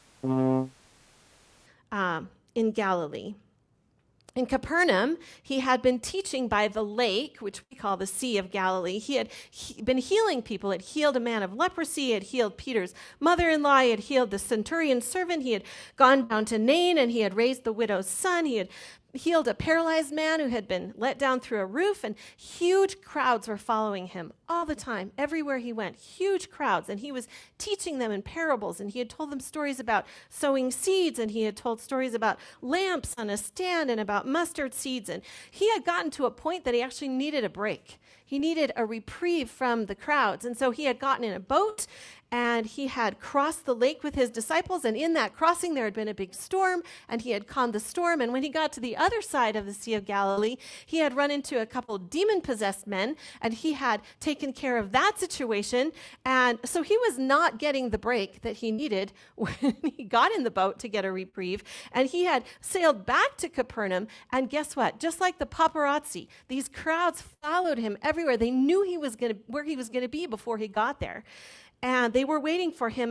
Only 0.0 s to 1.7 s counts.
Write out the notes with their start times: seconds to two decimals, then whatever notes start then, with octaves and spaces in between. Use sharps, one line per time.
0.23 C3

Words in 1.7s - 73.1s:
um, in Galilee. In Capernaum, he had been teaching by the lake, which we call the Sea of Galilee. He had he been healing people. He had healed a man of leprosy. He had healed Peter's mother in law. He had healed the centurion's servant. He had gone down to Nain and he had raised the widow's son. He had healed a paralyzed man who had been let down through a roof, and huge crowds were following him all the time, everywhere he went. Huge crowds. And he was teaching them in parables, and he had told them stories about sowing seeds, and he had told stories about lamps on a stand, and about mustard seeds. And he had gotten to a point that he actually needed a break. He needed a reprieve from the crowds. And so he had gotten in a boat and he had crossed the lake with his disciples. And in that crossing, there had been a big storm, and he had calmed the storm. And when he got to the other side of the Sea of Galilee, he had run into a couple demon possessed men, and he had taken care of that situation. And so he was not getting the break that he needed when he got in the boat to get a reprieve. And he had sailed back to Capernaum. And guess what? Just like the paparazzi, these crowds followed him everywhere. They knew he was going where he was going to be before he got there and they were waiting for him.